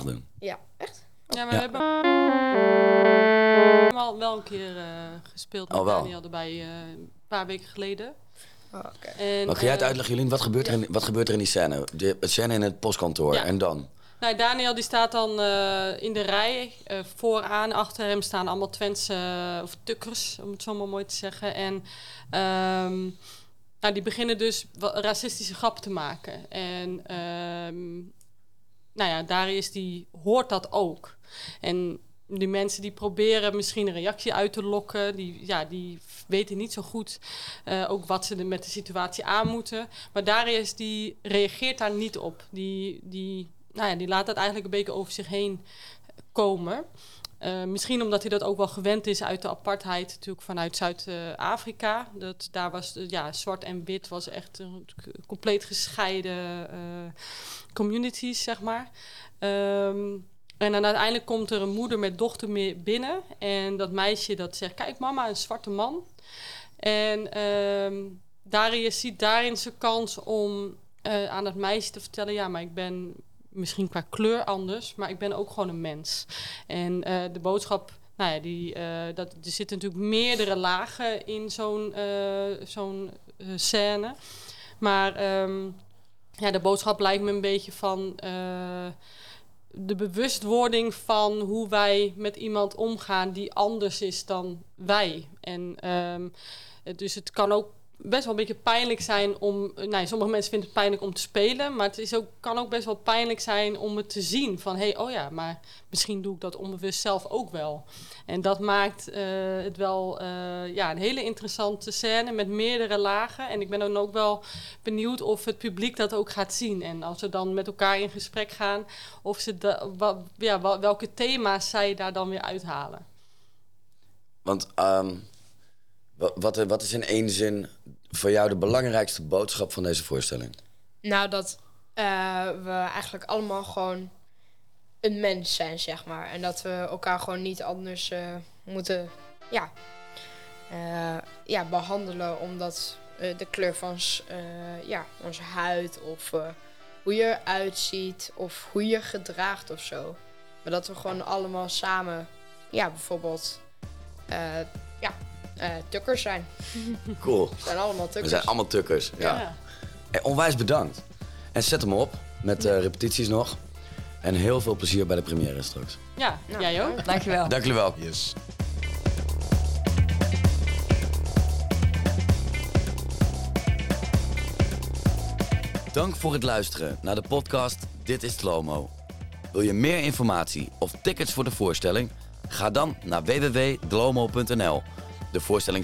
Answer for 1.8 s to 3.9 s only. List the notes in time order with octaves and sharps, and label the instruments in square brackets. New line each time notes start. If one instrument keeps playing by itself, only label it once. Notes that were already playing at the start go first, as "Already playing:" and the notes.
Already playing: [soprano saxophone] D#4
[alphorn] C#4 [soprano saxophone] F4
[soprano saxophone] C4
[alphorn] G3 [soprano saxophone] A3
[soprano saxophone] A3
[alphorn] G#3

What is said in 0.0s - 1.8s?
doen. Ja, echt? Ja, maar Ja. we hebben